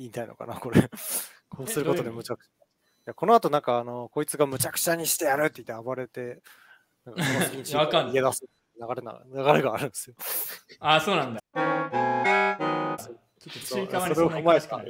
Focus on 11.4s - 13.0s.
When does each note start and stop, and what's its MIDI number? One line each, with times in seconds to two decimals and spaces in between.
11.55 11.83 51
11.55 11.83 52
11.55 11.83 60
11.55 11.83 61
11.92 12.23 47
11.92 12.23 57
11.92 12.23 60
11.92 12.23 80
12.25 12.50 55
12.25 12.50 75
12.25 12.50 78
12.25 12.50 80
12.60 12.95 51
12.60 12.95 53
12.60 12.95 54
12.60 12.95 56
12.60 12.95 59